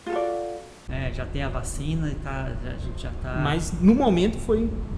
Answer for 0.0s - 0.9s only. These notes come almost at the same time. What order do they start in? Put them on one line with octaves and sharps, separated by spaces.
F4 A4 F#4 D5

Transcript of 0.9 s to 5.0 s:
É, já tem a vacina e tá, já- a gente já está. Mas no momento foi